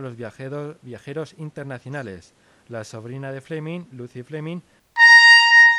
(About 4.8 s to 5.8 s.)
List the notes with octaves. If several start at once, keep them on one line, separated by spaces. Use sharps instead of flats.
A#5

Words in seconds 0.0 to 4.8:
los viajeros, internacionales. La sobrina de Fleming, Lucy Fleming,